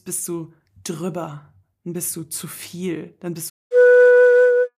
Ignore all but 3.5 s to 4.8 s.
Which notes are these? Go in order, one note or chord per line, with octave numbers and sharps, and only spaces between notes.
B4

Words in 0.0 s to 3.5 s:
bist du drüber, dann bist du zu viel, dann bist